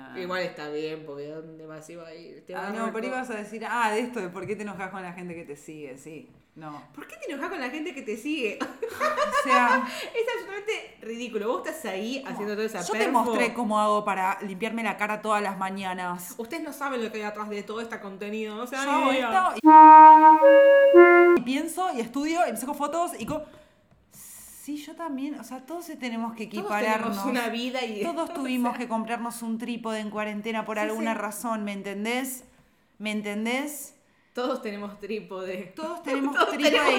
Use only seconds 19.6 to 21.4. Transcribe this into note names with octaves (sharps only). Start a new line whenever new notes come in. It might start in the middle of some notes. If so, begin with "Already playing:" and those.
D#4
C#5
F4